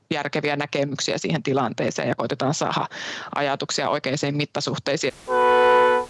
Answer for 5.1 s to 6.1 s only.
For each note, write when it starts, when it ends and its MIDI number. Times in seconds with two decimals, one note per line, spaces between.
5.29 6.01 59
5.29 6.01 66
5.29 6.01 69
5.29 6.01 71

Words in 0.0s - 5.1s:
järkeviä näkemyksiä siihen tilanteeseen ja koitetaan saada ajatuksia oikeisiin mittasuhteisiin.